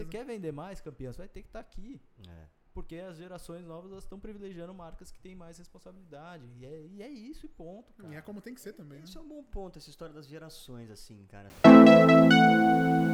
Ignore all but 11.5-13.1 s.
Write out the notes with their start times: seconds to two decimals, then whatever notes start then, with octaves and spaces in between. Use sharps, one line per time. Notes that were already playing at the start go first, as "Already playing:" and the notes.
11.64 E3 A3 C4 E5
11.86 E5
12.09 E5
12.31 F#5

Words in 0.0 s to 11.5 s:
Você quer vender mais, campeão? Você vai ter que estar aqui. É. Porque as gerações novas estão privilegiando marcas que têm mais responsabilidade. E é, e é isso e ponto, cara. E é como tem que ser também, né? Isso é um bom ponto, essa história das gerações, assim, cara.